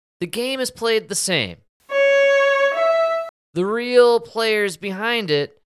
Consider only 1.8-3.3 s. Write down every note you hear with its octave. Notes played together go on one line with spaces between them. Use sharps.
C#5
E5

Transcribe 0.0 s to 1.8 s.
The game is played the same.